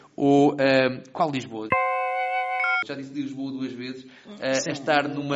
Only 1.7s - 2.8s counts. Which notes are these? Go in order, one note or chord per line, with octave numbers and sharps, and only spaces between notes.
C5 F#5
F6 C#7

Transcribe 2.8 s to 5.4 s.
Já disse Lisboa duas vezes. Sim. a estar numa...